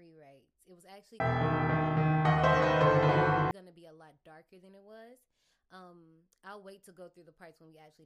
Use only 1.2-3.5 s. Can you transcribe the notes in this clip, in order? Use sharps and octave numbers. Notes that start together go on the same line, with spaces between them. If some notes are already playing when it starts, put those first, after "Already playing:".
Already playing: E1 B2 E5 G5
D#3
D#3
D#3
D#2 D#5 F#5
C5 E5
D#3
B4 D#5
G1 A4 C5
B4
E3 F#4 A4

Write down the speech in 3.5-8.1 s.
going to be a lot darker than it was. Um, I'll wait to go through the parts when we actually